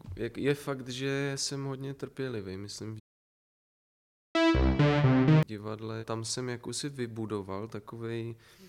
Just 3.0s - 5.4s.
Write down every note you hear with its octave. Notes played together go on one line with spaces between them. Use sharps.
E4
C2
D3
C3
D#3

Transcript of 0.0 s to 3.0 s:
jak, je fakt, že jsem hodně trpělivý, myslím v